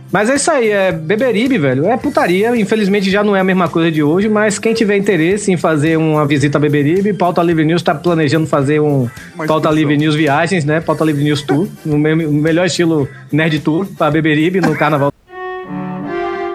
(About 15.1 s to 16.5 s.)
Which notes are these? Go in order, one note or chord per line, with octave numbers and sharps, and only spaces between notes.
F#4
D3 F#3
F4 G4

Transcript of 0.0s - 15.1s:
Mas é isso aí, é Beberibe, velho. É putaria. Infelizmente já não é a mesma coisa de hoje, mas quem tiver interesse em fazer uma visita a Beberibe, Pauta Livre News tá planejando fazer um Pauta Livre News Viagens, né? Pauta Livre News Tour, no me- no melhor estilo Nerd Tour pra Beberibe no carnaval